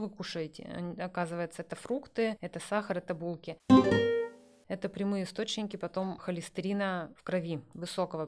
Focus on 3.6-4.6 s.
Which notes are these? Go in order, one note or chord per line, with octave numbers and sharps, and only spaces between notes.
C4
G4
D5
A#4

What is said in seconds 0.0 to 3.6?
вы кушаете. Оказывается, это фрукты, это сахар, это булки.